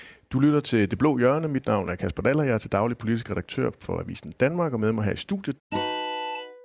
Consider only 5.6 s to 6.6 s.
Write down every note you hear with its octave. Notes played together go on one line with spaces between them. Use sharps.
D#4 F#4 B4 A5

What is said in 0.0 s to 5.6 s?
Du lytter til Det Blå Hjørne. Mit navn er Kasper Daller. Jeg er til daglig politisk redaktør for Avisen Danmark, og med mig her i studiet,